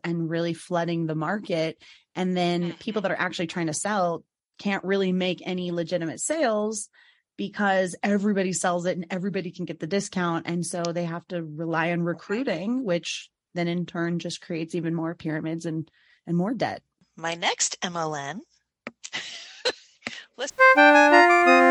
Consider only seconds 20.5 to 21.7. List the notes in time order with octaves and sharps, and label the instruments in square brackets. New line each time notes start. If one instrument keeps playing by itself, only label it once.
[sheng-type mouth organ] C5
D4 G5
G#5
F4 A#5
D6
C4 D#6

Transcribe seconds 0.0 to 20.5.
and really flooding the market. And then Mhm. people that are actually trying to sell can't really make any legitimate sales because everybody sells it and everybody can get the discount. And so they have to rely on recruiting, which then in turn just creates even more pyramids and, and more debt. My next MLM was